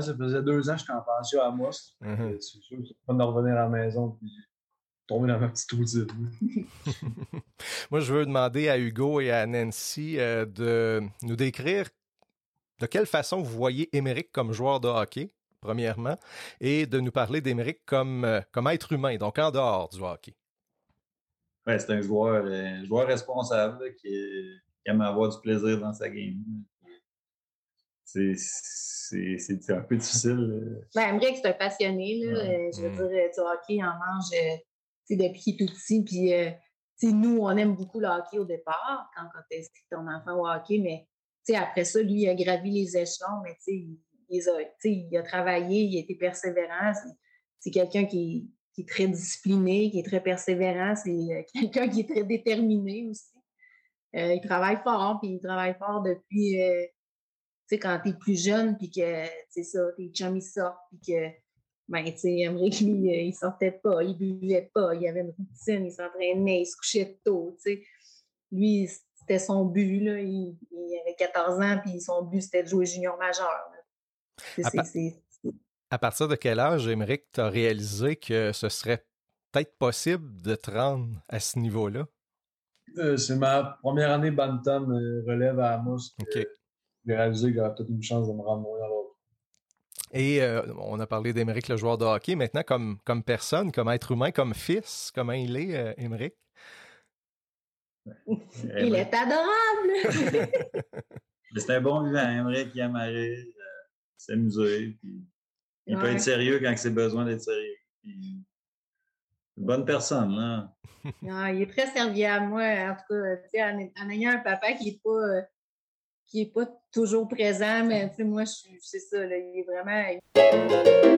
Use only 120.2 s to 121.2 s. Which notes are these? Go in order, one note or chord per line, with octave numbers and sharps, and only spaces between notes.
G#4 C#5 D5 E5 G#5
A#2 F3 A3
F4 G#4 B4 C5 F5
F3 A#4 C#5
A3 A#3 C4 E4 G4 A#4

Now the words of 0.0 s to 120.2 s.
Ça faisait deux ans que j'étais en pension à Mosque. Mm-hmm. C'est sûr, c'est pas de revenir à la maison tomber dans ma petite routine. Moi, je veux demander à Hugo et à Nancy euh, de nous décrire de quelle façon vous voyez Émeric comme joueur de hockey, premièrement, et de nous parler d'Émeric comme, euh, comme être humain, donc en dehors du hockey. Ouais, c'est un joueur, euh, joueur responsable qui, aime avoir du plaisir dans sa game. C'est un peu difficile. Ben, Émeric, c'est un passionné. Là. Je veux mm. dire, du hockey, il en mange depuis qu'il est tout petit. Puis, euh, nous, on aime beaucoup le hockey au départ, quand, quand ton enfant au hockey, mais après ça, lui, il a gravi les échelons, mais il, il, a, il a travaillé, il a été persévérant. C'est quelqu'un qui, qui, est très discipliné, qui est très persévérant. C'est euh, quelqu'un qui est très déterminé aussi. Euh, il travaille fort, puis il travaille fort depuis, tu sais, quand tu es plus jeune, puis que, c'est ça, tes chums, ils sortent, puis que ben, tu sais, Emmerich, lui, euh, il sortait pas, il buvait pas, il avait une routine, il s'entraînait, il se couchait tôt, tu sais. Lui, c'était son but, là. Il, avait 14 ans, puis son but, c'était de jouer junior majeur. À, partir de quel âge, Émeric, tu as réalisé que ce serait peut-être possible de te rendre à ce niveau-là? Euh, c'est ma première année Bantam euh, relève à Amos. J'ai réalisé qu'il y avait peut-être une chance de me rendre et euh, on a parlé d'Émeric, le joueur de hockey. Maintenant, comme, comme personne, comme être humain, comme fils, comment il est, euh, Émeric? il est adorable! C'est un bon vivant, Émeric, il aime aller, euh, s'amuser. il peut être sérieux quand c'est besoin d'être sérieux. une bonne personne, là. Ah, il est très serviable. Moi, en tout cas, en, en, ayant un papa qui n'est pas qui est pas toujours présent, mais tu sais, moi, c'est ça, il est vraiment, il